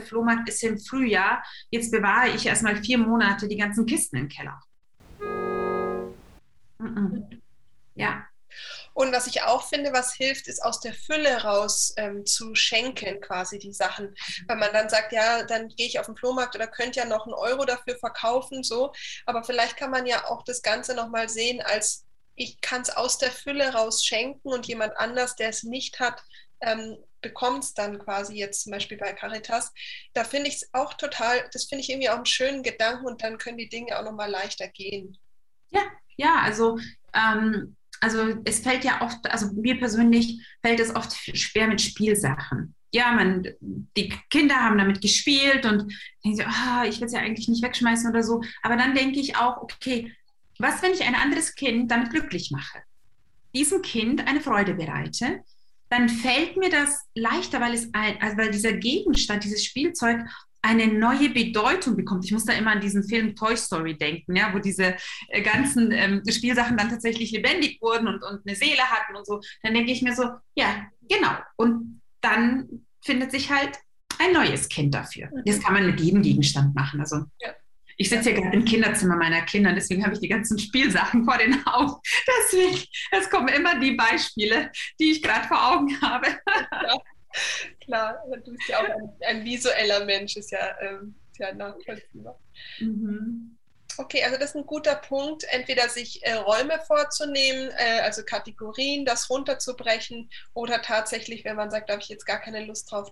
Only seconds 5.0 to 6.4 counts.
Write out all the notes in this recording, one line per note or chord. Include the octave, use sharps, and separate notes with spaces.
A#2 F#3 G#4